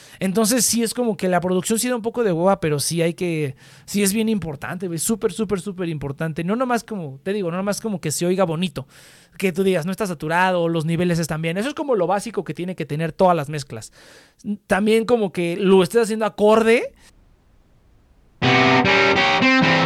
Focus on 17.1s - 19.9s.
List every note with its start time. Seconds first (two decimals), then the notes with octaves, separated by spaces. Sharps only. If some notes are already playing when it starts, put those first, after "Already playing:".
18.43 C3 B3
18.85 G3 C#4
19.16 G4 C#5
19.42 C4
19.62 E3 C4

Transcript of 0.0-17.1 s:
Entonces sí es como que la producción sí da un poco de hueva, pero sí hay que, sí es bien importante, es súper, súper, súper importante. No nomás como, te digo, no nomás como que se oiga bonito, que tú digas, no está saturado, los niveles están bien. Eso es como lo básico que tiene que tener todas las mezclas. También como que lo estés haciendo acorde